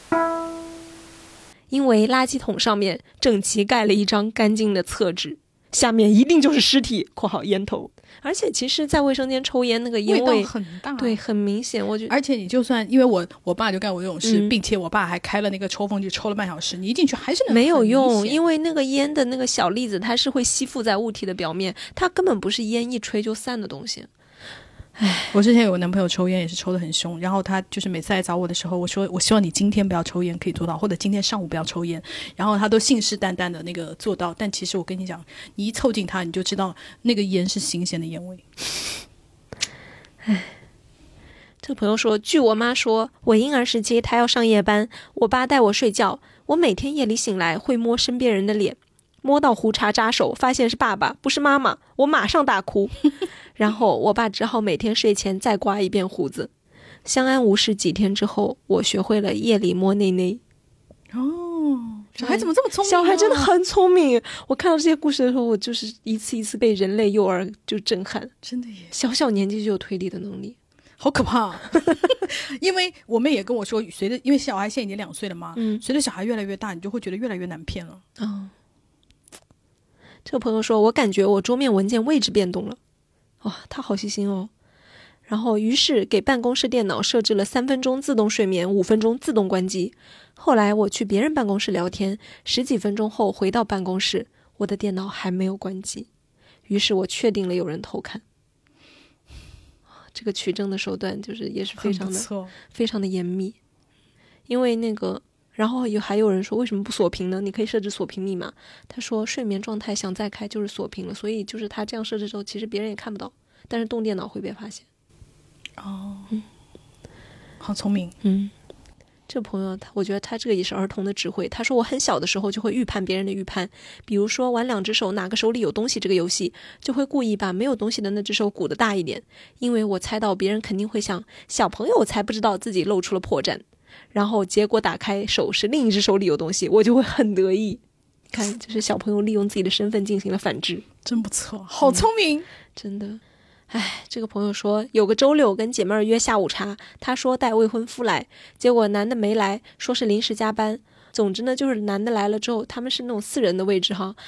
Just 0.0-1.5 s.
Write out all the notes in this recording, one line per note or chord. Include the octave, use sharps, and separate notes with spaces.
E4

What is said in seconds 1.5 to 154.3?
：“因为垃圾桶上面整齐盖了一张干净的厕纸，下面一定就是尸体（括号烟头）。”而且，其实，在卫生间抽烟那个烟味很大，对，很明显。我觉得，而且你就算因为我我爸就干过这种事，并且我爸还开了那个抽风机抽了半小时，你一进去还是没有用，因为那个烟的那个小粒子它是会吸附在物体的表面，它根本不是烟一吹就散的东西。唉，我之前有个男朋友抽烟也是抽的很凶，然后他就是每次来找我的时候，我说我希望你今天不要抽烟，可以做到，或者今天上午不要抽烟，然后他都信誓旦旦的那个做到，但其实我跟你讲，你一凑近他，你就知道那个烟是新鲜的烟味。唉，这个朋友说，据我妈说，我婴儿时期她要上夜班，我爸带我睡觉，我每天夜里醒来会摸身边人的脸。摸到胡茬扎手，发现是爸爸，不是妈妈，我马上大哭。然后我爸只好每天睡前再刮一遍胡子。相安无事几天之后，我学会了夜里摸内内。哦，小孩怎么这么聪明？小孩真的很聪明。我看到这些故事的时候，我就是一次一次被人类幼儿就震撼。真的耶，小小年纪就有推理的能力，好可怕。因为我妹也跟我说，随着因为小孩现在已经两岁了嘛，嗯，随着小孩越来越大，你就会觉得越来越难骗了。嗯。这个朋友说：“我感觉我桌面文件位置变动了，哇，他好细心哦。”然后，于是给办公室电脑设置了三分钟自动睡眠，五分钟自动关机。后来我去别人办公室聊天，十几分钟后回到办公室，我的电脑还没有关机。于是我确定了有人偷看。这个取证的手段就是也是非常的非常的严密，因为那个。然后有还有人说为什么不锁屏呢？你可以设置锁屏密码。他说睡眠状态想再开就是锁屏了，所以就是他这样设置之后，其实别人也看不到，但是动电脑会被发现。哦，嗯，好聪明，嗯，这朋友他，我觉得他这个也是儿童的智慧。他说我很小的时候就会预判别人的预判，比如说玩两只手哪个手里有东西这个游戏，就会故意把没有东西的那只手鼓得大一点，因为我猜到别人肯定会想小朋友才不知道自己露出了破绽。然后结果打开手是另一只手里有东西，我就会很得意。看，就是小朋友利用自己的身份进行了反制，真不错，好聪明，真的。哎，这个朋友说有个周六跟姐妹儿约下午茶，他说带未婚夫来，结果男的没来，说是临时加班。总之呢，就是男的来了之后，他们是那种四人的位置哈。